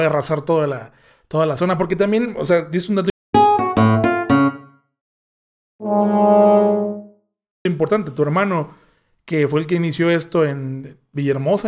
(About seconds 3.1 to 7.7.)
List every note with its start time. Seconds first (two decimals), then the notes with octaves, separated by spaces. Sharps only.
3.34 G#4
3.59 F#4
3.77 A2
4.04 F4
4.30 C#3
5.82 A2 G3 G#3